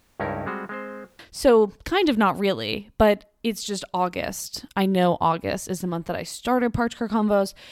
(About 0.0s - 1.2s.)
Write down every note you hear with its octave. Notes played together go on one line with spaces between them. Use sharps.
C#2 G2 C#4 D#4 E4 A#4
G3 G#3 C4 F#4
G#3 C4 C5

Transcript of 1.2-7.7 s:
So kind of not really, but it's just August. I know August is the month that I started Parked Car Convos.